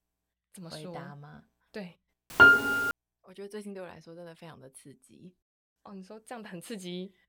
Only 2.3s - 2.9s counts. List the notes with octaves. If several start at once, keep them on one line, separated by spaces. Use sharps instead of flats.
F6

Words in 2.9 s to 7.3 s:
我觉得最近对我来说真的非常的刺激哦。你说这样的很刺激，